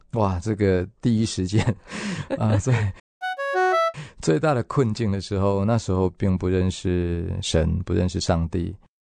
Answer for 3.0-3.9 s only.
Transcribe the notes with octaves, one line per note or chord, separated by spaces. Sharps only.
F#5
C#5
F#4
E5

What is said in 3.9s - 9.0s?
最大的困境的时候，那时候并不认识神，不认识上帝。